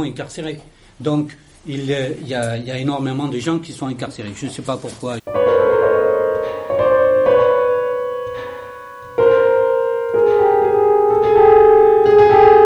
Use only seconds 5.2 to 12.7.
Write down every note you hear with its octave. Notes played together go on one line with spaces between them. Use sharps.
D5
B4 C#5
A#4 C5
A4 B4
A#4 C5
C#5 D#5
C#5
C5 D5
B4 C#5
A#4 C5
G#4 A#4
G4
G#4
A4
G#4
G4 A4
G#4
G#4
G4 A4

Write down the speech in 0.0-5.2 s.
incarcéré. Donc, il, y a, énormément de gens qui sont incarcérés. Je ne sais pas pourquoi